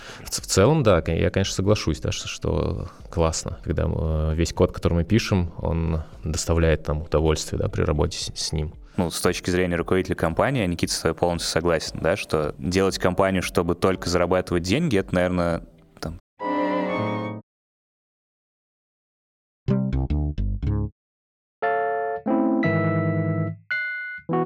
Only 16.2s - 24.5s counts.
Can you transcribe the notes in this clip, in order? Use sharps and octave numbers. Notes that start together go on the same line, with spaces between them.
G#2 F#3 C4 D4 B5
A2 D#4 C#6
C3 G3
C2
D2
G1
C#2 G#2
A4 C#5 F5 A6
A3 C4 C#4 E4
G#2 D#3 E3 E5 E6 B6
F#6 C7
E3 B3 F#4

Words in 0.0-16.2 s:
это. В, целом, да, я, конечно, соглашусь, да, что, что классно, когда мы, весь код, который мы пишем, он доставляет нам удовольствие да, при работе с, с ним ну, с точки зрения руководителя компании, Никита с тобой полностью согласен, да, что делать компанию, чтобы только зарабатывать деньги, это, наверное, там,